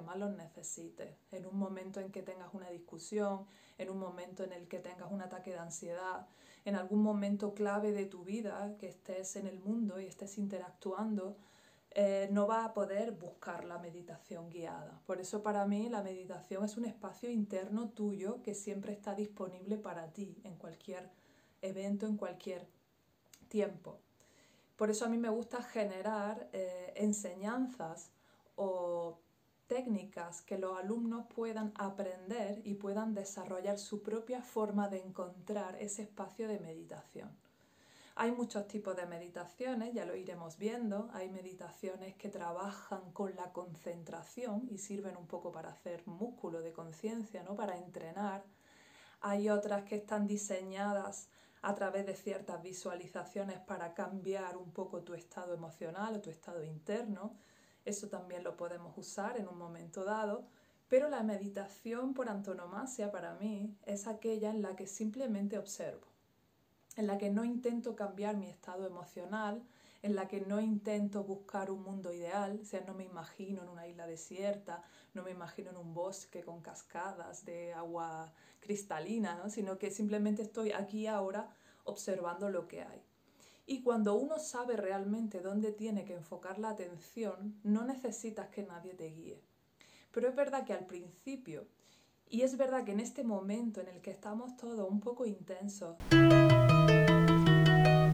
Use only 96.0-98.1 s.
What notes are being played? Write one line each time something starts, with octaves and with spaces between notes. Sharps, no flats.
C#3 E4
C#3 D#5
B2 E4
D#3 D#5
A4
E3 E4
E4
D#3 F#4
F#4
D#5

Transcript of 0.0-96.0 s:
más los necesites, en un momento en que tengas una discusión, en un momento en el que tengas un ataque de ansiedad, en algún momento clave de tu vida que estés en el mundo y estés interactuando, eh, no va a poder buscar la meditación guiada. Por eso para mí la meditación es un espacio interno tuyo que siempre está disponible para ti en cualquier evento, en cualquier tiempo. Por eso a mí me gusta generar eh, enseñanzas o técnicas que los alumnos puedan aprender y puedan desarrollar su propia forma de encontrar ese espacio de meditación. Hay muchos tipos de meditaciones, ya lo iremos viendo. Hay meditaciones que trabajan con la concentración y sirven un poco para hacer músculo de conciencia, ¿no? para entrenar. Hay otras que están diseñadas a través de ciertas visualizaciones para cambiar un poco tu estado emocional o tu estado interno. Eso también lo podemos usar en un momento dado, pero la meditación por antonomasia para mí es aquella en la que simplemente observo, en la que no intento cambiar mi estado emocional, en la que no intento buscar un mundo ideal, o sea, no me imagino en una isla desierta, no me imagino en un bosque con cascadas de agua cristalina, sino que simplemente estoy aquí ahora observando lo que hay. Y cuando uno sabe realmente dónde tiene que enfocar la atención, no necesitas que nadie te guíe. Pero es verdad que al principio y es verdad que en este momento en el que estamos todos un poco intensos,